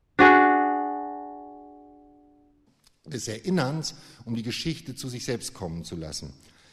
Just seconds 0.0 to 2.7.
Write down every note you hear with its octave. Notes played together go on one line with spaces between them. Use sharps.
D4 F#4 G#4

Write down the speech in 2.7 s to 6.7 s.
des Erinnerns, um die Geschichte zu sich selbst kommen zu lassen.